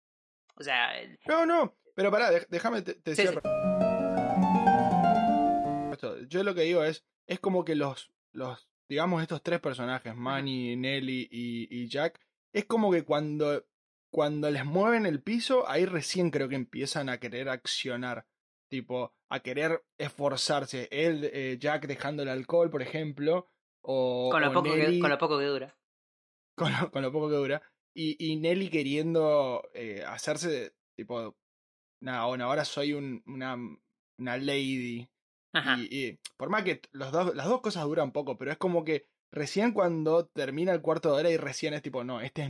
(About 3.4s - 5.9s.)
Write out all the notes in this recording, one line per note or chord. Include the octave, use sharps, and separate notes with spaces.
C#3 D#5
F#3
A#3 E5
C#4
B2 F#5
G5
F#3
A5
A#3 G#5
G5
B2
F#5
F3 F#5
F5
A3
F5
D4
F4
D3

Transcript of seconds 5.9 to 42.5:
esto. Yo lo que digo es, es como que los, los digamos, estos tres personajes, Manny, Nelly y, y Jack, es como que cuando, cuando les mueven el piso, ahí recién creo que empiezan a querer accionar. Tipo, a querer esforzarse. Él, eh, Jack dejando el alcohol, por ejemplo. O, Con lo, o poco que, con lo poco que dura. con lo, con lo poco que dura. Y, y Nelly queriendo eh, hacerse, tipo, nada, bueno, ahora soy un, una, una lady. Ajá. Y, y por más que los dos, las dos cosas duran poco, pero es como que recién cuando termina el cuarto de hora y recién es tipo, no, este es